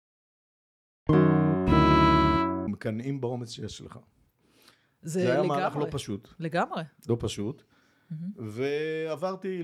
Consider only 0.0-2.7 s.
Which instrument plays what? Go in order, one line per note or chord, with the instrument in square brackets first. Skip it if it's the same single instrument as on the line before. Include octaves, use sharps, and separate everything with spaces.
[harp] F#2 C6 [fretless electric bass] D#3
[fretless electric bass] D2 D#3 [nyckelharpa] E4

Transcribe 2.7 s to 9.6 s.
מקנאים באומץ שיש לך. זה, זה היה לגמרי. מהלך לא פשוט. לגמרי. לא פשוט. ועברתי